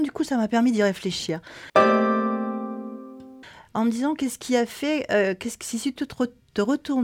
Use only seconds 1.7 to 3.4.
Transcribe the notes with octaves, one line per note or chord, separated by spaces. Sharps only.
A3 A#3 C4 G4 D5 D#5 D6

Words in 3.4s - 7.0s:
En me disant, qu'est-ce qui a fait, euh, qu'est-ce que, si tu te, te, retournes